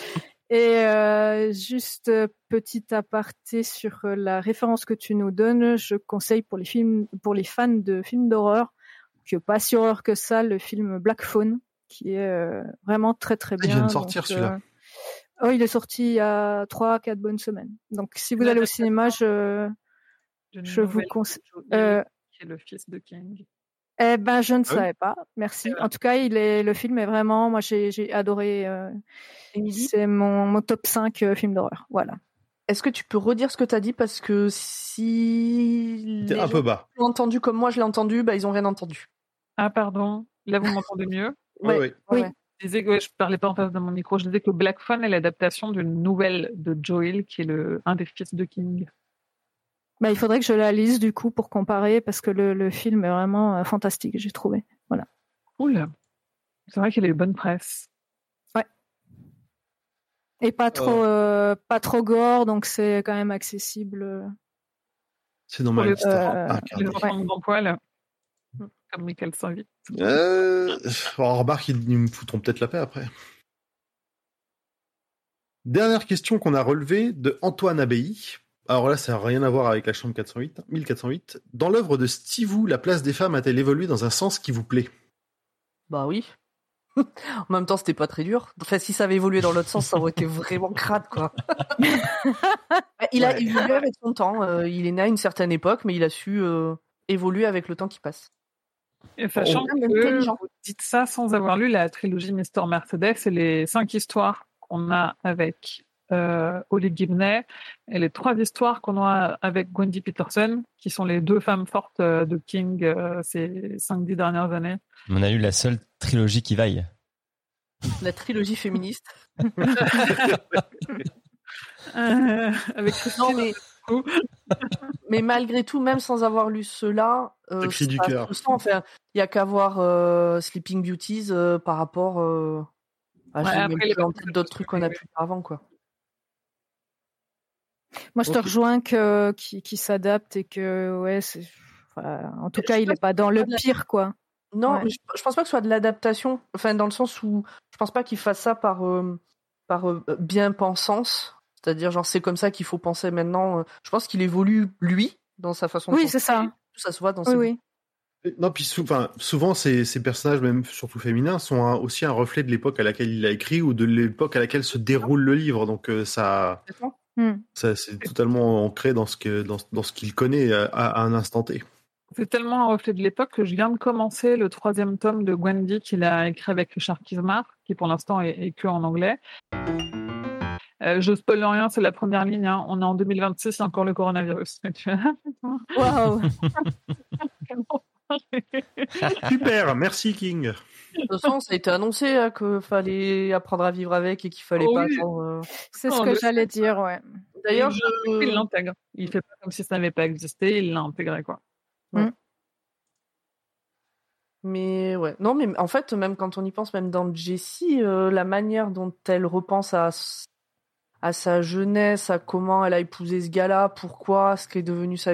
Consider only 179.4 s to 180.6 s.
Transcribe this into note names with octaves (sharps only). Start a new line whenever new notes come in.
B1
E3
F7
A2
A#2
C4
F2